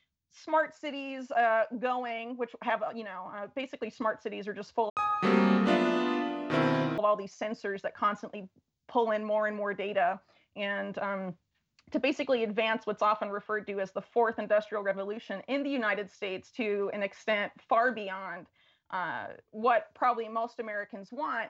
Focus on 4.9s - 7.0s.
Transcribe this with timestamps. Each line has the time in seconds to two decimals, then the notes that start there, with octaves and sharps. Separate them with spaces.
4.97 G#5 D#6
5.22 F#3 G3 A3 A#3 C4
5.66 B3 D4 F4 E5
6.50 B2 D#3 C4 E4